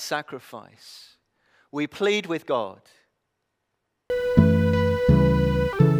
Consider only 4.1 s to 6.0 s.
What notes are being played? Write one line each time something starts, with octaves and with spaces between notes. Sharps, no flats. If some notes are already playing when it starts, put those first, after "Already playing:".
Already playing: B4
F#2 E3 A3
B4
D2 C#3 E3 G3
G4
C#3 E3 A4